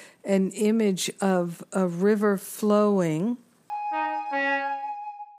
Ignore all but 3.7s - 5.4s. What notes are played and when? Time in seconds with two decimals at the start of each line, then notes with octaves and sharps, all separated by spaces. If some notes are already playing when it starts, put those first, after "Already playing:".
Already playing: G#5
3.92 D#4
4.32 C#4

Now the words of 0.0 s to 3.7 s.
an image of a river flowing,